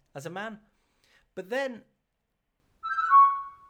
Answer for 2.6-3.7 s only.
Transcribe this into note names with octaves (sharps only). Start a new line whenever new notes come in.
E6
G6
E6
F#6
C#6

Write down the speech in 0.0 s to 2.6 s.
as a man. But then